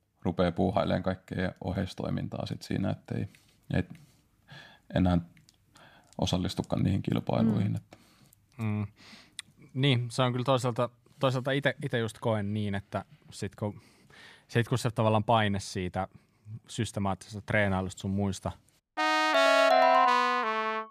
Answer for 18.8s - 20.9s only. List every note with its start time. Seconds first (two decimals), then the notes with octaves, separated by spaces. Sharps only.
18.98 D#4 F#5
19.34 C#4 E5
19.46 D#5
19.59 E5
19.71 C4 F#5
19.82 B5
19.95 C6
20.06 B3
20.43 A3 C#6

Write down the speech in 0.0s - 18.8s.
rupeaa puuhailemaan kaikkea oheistoimintaa sit siinä, että ei, ei enää osallistukaan niihin kilpailuihin. Mm. Että. Mm. Niin, se on kyllä toisaalta, toisaalta itse just koen niin, että sit kun, sit kun se tavallaan paine siitä systemaattisesta treenailusta sun muista–